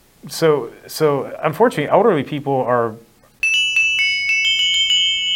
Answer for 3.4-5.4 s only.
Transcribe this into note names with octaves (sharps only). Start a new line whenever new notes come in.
E7
F#7
E7
C#7
E7
G7
F#7
G7
F#7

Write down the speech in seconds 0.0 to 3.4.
so so. Unfortunately, elderly people are